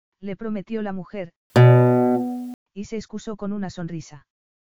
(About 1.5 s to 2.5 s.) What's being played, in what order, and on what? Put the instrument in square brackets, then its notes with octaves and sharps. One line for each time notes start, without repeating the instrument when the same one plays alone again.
[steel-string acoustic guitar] B2